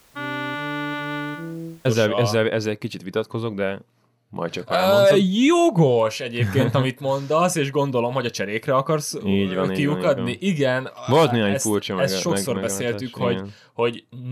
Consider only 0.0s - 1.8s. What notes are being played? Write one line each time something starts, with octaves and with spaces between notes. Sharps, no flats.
C3 D4
D3
D3
E3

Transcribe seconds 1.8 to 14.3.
Ezzel, ezzel, a... ezzel, ezzel kicsit vitatkozok, de majd csak elmondtam. Uh, jogos egyébként, amit mondasz, és gondolom, hogy a cserékre akarsz így van, kiukadni. Így van, Igen. Volt néhány furcsa meg, Ezt sokszor meg, beszéltük, meg, hogy, hogy